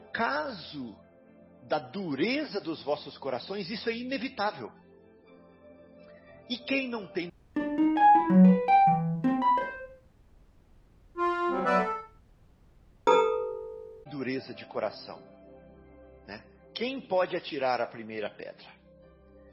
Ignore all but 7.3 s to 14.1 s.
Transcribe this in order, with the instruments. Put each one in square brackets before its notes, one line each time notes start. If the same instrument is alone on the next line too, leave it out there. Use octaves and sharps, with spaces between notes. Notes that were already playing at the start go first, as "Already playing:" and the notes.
[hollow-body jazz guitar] D4
D#4
G#5
E4
F#3
B4
G5
E3
C4
B5
C5
[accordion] F4
F#3 G3 C4
F#3 B3 B4 D5 E5
A4
[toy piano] G4 A4 B4 A5 A#5 D#6